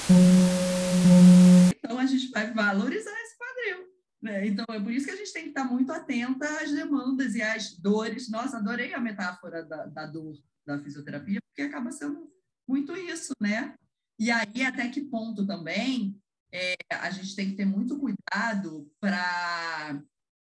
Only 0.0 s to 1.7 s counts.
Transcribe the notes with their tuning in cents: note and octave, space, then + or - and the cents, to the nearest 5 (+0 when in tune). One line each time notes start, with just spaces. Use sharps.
F#3 -30
F#3 -45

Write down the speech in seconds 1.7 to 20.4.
Então, a gente vai valorizar esse quadril. Né? Então, é por isso que a gente tem que estar muito atenta às demandas e às dores. Nossa, adorei a metáfora da, da dor da fisioterapia, porque acaba sendo muito isso, né? E aí, até que ponto também é, a gente tem que ter muito cuidado para